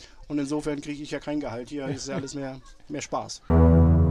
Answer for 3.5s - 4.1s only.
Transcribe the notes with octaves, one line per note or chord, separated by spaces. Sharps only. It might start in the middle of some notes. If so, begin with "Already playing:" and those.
Already playing: E2 E3
F#1 F#2 C#3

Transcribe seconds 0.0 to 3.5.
Und insofern kriege ich ja kein Gehalt. Hier ist ja alles mehr, mehr Spaß.